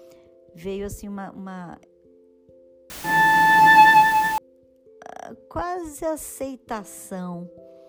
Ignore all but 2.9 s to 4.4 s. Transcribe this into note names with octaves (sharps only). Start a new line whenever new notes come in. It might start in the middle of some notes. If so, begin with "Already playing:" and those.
A5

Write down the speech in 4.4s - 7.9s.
quase aceitação